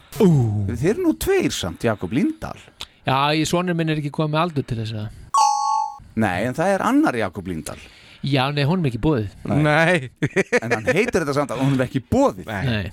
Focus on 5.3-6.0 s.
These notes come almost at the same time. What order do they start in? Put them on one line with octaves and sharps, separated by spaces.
C#6 A5 G#5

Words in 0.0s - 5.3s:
þið eru nú tveir samt Jakob Lindahl. Já, ég sonur minn er ekki komið aldur til þess að